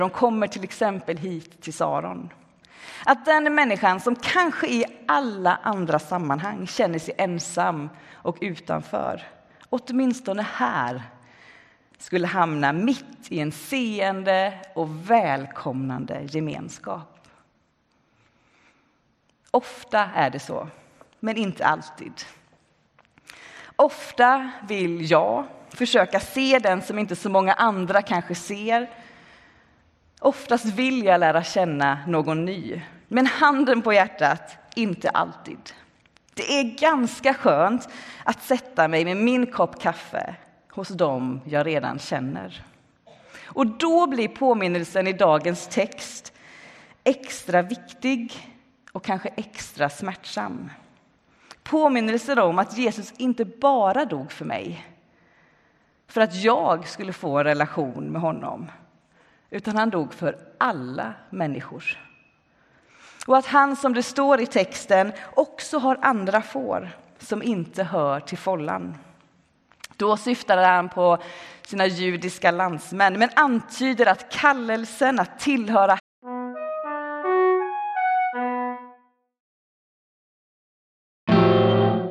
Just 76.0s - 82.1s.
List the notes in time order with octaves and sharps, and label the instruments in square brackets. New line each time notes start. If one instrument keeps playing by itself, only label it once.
[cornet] B3
D#5
D4
F#4
G#5
F#5
B3
[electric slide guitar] A2 G4 [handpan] F3 F#3 E5